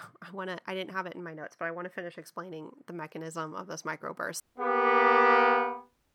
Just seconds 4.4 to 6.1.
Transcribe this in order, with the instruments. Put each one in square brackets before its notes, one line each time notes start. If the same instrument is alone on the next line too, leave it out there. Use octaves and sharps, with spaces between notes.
[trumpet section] A#3 B3 G4